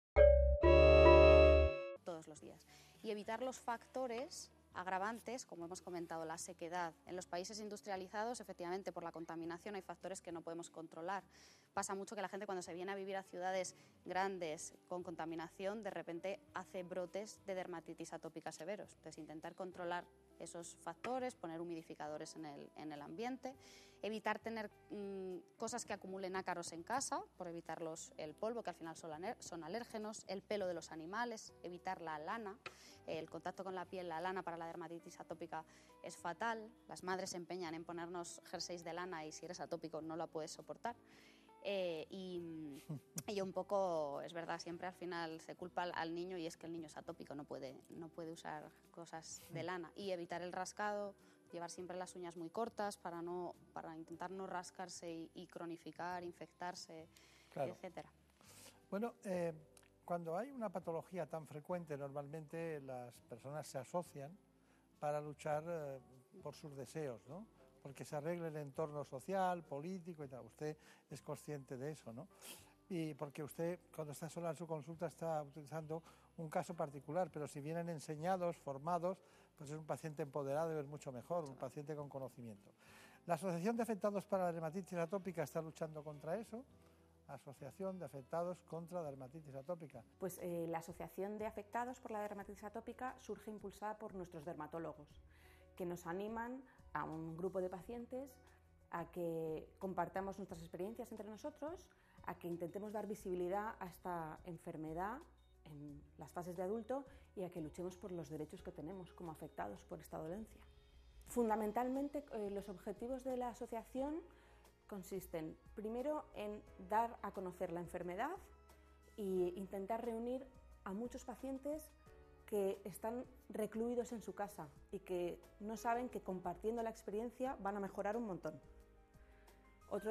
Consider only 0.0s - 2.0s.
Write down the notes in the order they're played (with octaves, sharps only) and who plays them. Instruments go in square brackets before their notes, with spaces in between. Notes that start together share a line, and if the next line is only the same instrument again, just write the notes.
[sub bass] C2 [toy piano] C#5 D5 G5
[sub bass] D2 [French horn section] D3 G4 D#5 [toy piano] F4 [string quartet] C#5 E6
[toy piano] F4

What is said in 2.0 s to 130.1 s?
todos los días. Y evitar los factores agravantes, como hemos comentado, la sequedad. En los países industrializados, efectivamente, por la contaminación hay factores que no podemos controlar. Pasa mucho que la gente cuando se viene a vivir a ciudades grandes con contaminación, de repente hace brotes de dermatitis atópica severos. Entonces, intentar controlar esos factores, poner humidificadores en el, en el ambiente, evitar tener mm, cosas que acumulen ácaros en casa, por evitarlos el polvo, que al final son, alérgenos, el pelo de los animales, evitar la lana, el contacto con la piel, la lana para la dermatitis atópica es fatal, las madres se empeñan en ponernos jerseys de lana y si eres atópico no la puedes soportar. Eh, y, un poco, es verdad, siempre al final se culpa al, niño y es que el niño es atópico, no puede, no puede usar cosas de lana. Y evitar el rascado, llevar siempre las uñas muy cortas para, no, para intentar no rascarse y, cronificar, infectarse, etcétera. Bueno, eh, cuando hay una patología tan frecuente, normalmente las personas se asocian para luchar eh, por sus deseos, ¿no? Porque se arregle el entorno social, político y tal. Usted es consciente de eso, ¿no? Y porque usted, cuando está sola en su consulta, está utilizando un caso particular, pero si vienen enseñados, formados, pues es un paciente empoderado y es mucho mejor, un paciente con conocimiento. La Asociación de Afectados para la Dermatitis Atópica está luchando contra eso. Asociación de Afectados contra la Dermatitis Atópica. Pues eh, la Asociación de Afectados por la Dermatitis Atópica surge impulsada por nuestros dermatólogos que nos animan a un grupo de pacientes a que compartamos nuestras experiencias entre nosotros, a que intentemos dar visibilidad a esta enfermedad en las fases de adulto y a que luchemos por los derechos que tenemos como afectados por esta dolencia. Fundamentalmente, eh, los objetivos de la asociación consisten primero en dar a conocer la enfermedad e intentar reunir a muchos pacientes que están recluidos en su casa y que no saben que compartiendo la experiencia van a mejorar un montón. Otro